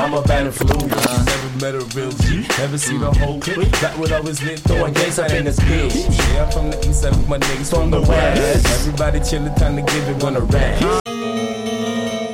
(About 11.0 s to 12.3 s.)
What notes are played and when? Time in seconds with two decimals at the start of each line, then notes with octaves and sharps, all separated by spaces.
11.06 A#3 G#4
11.22 A2
11.36 A2 A4
11.52 A2
11.66 A#3 A4
11.82 F3 A#4
11.96 A2
12.07 A4
12.11 A2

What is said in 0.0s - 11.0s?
I'm a bad influence. Never met a real G. Never seen a whole clip. That what I was lit throwing gangs up in this bitch. Yeah, I'm from the east side with my niggas from the west. Everybody chillin', time to give it one a rap.